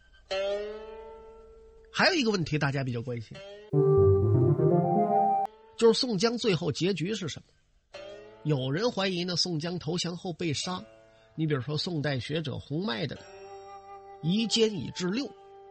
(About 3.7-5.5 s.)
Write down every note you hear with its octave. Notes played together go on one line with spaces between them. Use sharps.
D3 G4
G2
G#2 F4
C3 D#4
G4
D3 F4
D#3 G4
F3 F5
G5
G#3 F5
G5